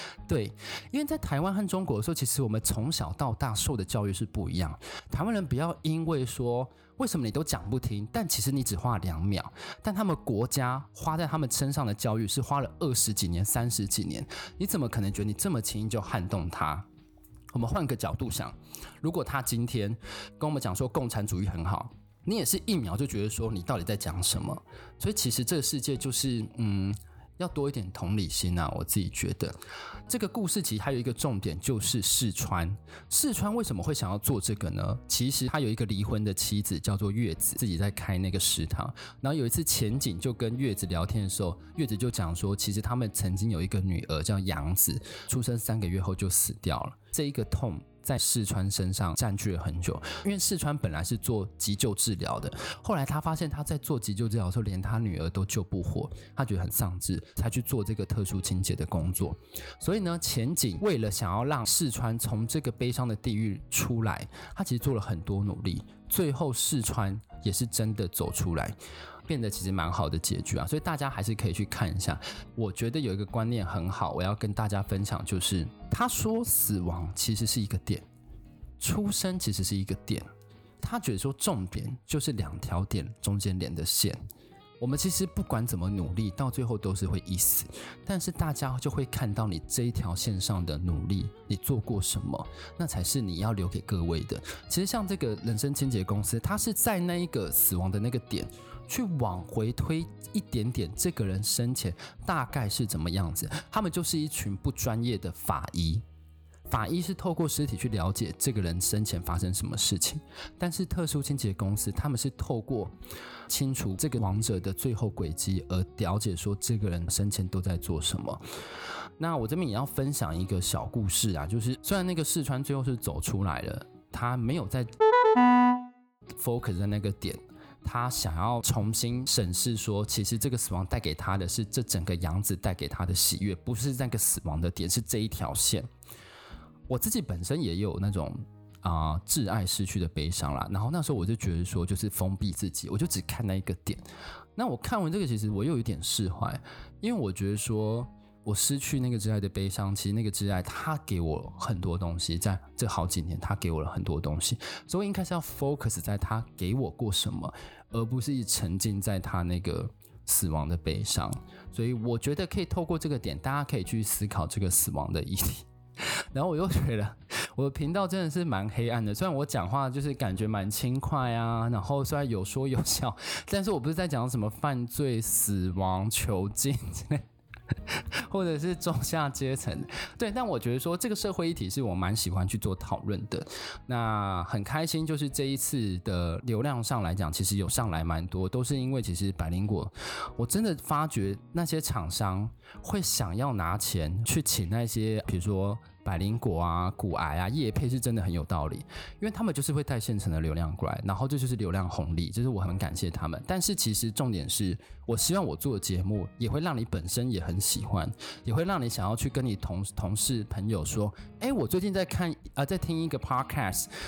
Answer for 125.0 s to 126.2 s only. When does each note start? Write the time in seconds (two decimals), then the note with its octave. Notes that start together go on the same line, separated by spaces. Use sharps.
125.01 A4
125.12 B4
125.24 A4
125.36 B3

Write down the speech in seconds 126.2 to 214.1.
focus 在那个点，他想要重新审视说，其实这个死亡带给他的是这整个杨子带给他的喜悦，不是那个死亡的点，是这一条线。我自己本身也有那种啊、挚爱失去的悲伤啦，然后那时候我就觉得说，就是封闭自己，我就只看那一个点。那我看完这个，其实我又有点释怀，因为我觉得说 我失去那个挚爱的悲伤，其实那个挚爱他给我很多东西，在这好几年他给我了很多东西，所以应该是要 focus 在他给我过什么，而不是沉浸在他那个死亡的悲伤。所以我觉得可以透过这个点，大家可以去思考这个死亡的议题。然后我又觉得我的频道真的是蛮黑暗的，虽然我讲话就是感觉蛮轻快啊，然后虽然有说有笑，但是我不是在讲什么犯罪、死亡、囚禁之类。或者是中下阶层，对，但我觉得说这个社会议题是我蛮喜欢去做讨论的。那很开心，就是这一次的流量上来讲，其实有上来蛮多，都是因为其实百灵果，我真的发觉那些厂商会想要拿钱去请那些，比如说。百灵果啊，骨癌啊，叶配是真的很有道理，因为他们就是会带现成的流量过来，然后这就是流量红利，就是我很感谢他们。但是其实重点是我希望我做的节目也会让你本身也很喜欢，也会让你想要去跟你同同事朋友说，哎，我最近在看啊、在听一个 podcast，